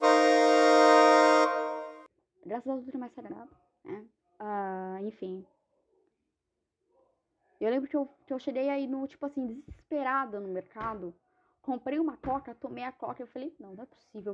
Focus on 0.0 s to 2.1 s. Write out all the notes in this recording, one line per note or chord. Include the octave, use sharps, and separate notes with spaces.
D#4 A#4 C5 F5 C#6 D#6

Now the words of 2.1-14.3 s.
Graças a Deus tudo é mais sagrado, né? Ah, enfim. Eu lembro que eu, que eu cheguei aí no, tipo assim, desesperada no mercado. Comprei uma coca, tomei a coca. Eu falei, não, não é possível.